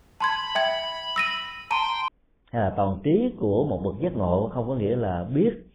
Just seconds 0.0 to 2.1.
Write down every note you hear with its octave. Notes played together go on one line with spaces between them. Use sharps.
A5 B5 C6 G#6
E5 G5 G#6
E6 A#6 D#7
G5 A5 A#5 C6 D#7